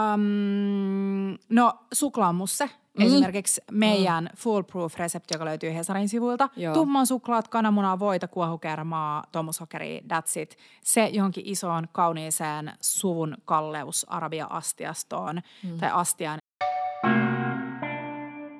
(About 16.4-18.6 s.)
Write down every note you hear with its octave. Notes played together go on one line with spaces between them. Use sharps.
D5 F#5 D6
C3 A3 A#3 F4 F#4
D4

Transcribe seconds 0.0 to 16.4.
um, no suklaamusse. Mm. Esimerkiksi meidän foolproof-resepti, joka löytyy Hesarin sivuilta. Joo. Tumman suklaat, kananmunaa, voita, kuohukermaa, tomusokeria, that's it. Se johonkin isoon kauniiseen suvun kalleus arabia-astiastoon mm. tai astiaan